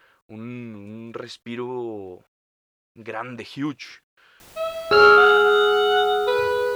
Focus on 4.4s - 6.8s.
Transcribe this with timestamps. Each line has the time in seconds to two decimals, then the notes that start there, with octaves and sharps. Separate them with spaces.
4.56 E5
4.91 G#4 C#5 E6 F6
5.18 F#5
6.27 B4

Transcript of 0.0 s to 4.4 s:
Un, un respiro grande, huge.